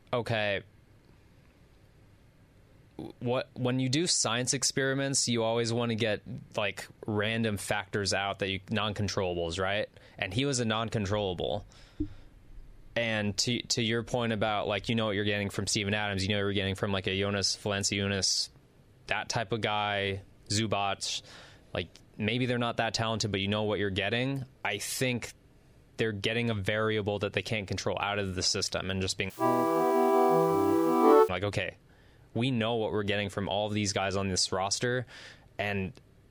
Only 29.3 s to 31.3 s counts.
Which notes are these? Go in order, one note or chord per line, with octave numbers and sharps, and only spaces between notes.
B2 E4 G4
E3
B3
B3
B3
E3
G2
E3
B3
D4 F#4 A4